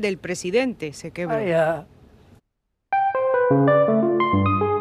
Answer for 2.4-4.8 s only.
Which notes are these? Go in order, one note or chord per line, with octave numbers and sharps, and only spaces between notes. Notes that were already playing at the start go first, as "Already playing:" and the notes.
G5
C5
B4
C#3
D5
A3
F4
C6
G2
D#6
G#4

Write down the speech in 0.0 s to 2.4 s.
del presidente se quebró.